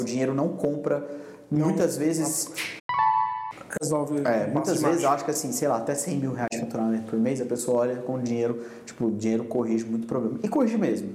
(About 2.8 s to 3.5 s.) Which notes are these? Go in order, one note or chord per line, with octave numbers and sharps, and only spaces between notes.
A5 B5 C#6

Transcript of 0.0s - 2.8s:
O dinheiro não compra, muitas vezes